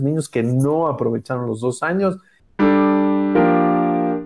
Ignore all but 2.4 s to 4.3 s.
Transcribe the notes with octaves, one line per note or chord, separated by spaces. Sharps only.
G3 D4 A4
F3 A#3 D4 G4 A#4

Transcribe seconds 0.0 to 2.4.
niños que no aprovecharon los dos años,